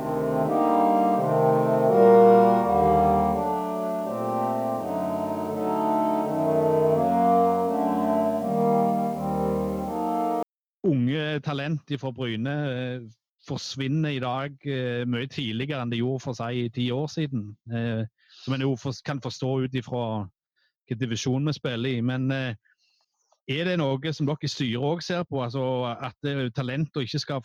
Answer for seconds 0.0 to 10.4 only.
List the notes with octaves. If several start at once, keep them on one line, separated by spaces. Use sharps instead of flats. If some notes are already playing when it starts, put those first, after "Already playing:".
Already playing: D2 C3 D#3 A3 C4
D3 G3 A#3 D#4 G4
C3 D#3 A3 C4
A#2 G3 A#3 F#4 A#4
D#2 D3 G3 A#3
F#3 A3 D4
A#2 A3 C4 G4
F#2 D3 F#3 A3 D#4
D3 F#3 A3 D#4 A4
F#2 D#3 A3
F#2 F#3 A#3
F#2 D3 A3
D#3 G3 A#3
D#2 D#3 G3 C4
F#3 A#3 D#4 A4